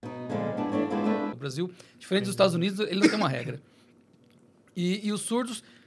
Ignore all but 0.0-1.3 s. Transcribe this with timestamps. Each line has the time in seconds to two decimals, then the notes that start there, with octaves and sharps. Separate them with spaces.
0.03 B2 D#4
0.30 A#2 D3 F3 G3 G#3
0.57 F2 B3 D4 E4
0.72 E3 A3 D4 C#5
0.90 G#3 B3 C4 D4 E4 F4
1.05 A3 D4 B4 E5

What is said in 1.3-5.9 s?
O Brasil, diferente dos Estados Unidos, ele não tem uma regra. E, e os surdos